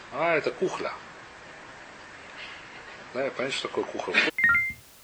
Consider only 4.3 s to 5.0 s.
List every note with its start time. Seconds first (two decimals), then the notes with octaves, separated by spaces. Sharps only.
4.38 C7
4.44 A#6
4.49 F6
4.55 C7